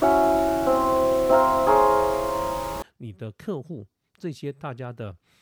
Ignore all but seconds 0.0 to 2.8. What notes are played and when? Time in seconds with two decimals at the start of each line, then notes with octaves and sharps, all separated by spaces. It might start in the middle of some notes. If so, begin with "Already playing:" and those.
0.02 C#4 E4 F#4
0.66 C4
1.29 C4 E4 A#4 F5
1.67 G#4 A#4 C5 C#5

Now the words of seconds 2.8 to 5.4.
你的客户，这些大家的